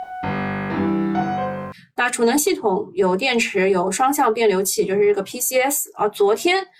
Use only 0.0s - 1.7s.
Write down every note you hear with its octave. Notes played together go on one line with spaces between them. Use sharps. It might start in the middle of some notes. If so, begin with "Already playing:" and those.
Already playing: F#5
G1
G2 E3
G1 F#5
C5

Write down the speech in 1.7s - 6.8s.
那储能系统有电池，有双向变流器，就是这个 PCS 啊。昨天